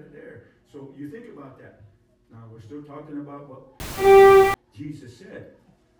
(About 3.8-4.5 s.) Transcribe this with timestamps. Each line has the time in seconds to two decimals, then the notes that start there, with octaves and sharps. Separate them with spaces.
4.01 G4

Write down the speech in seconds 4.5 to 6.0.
Jesus said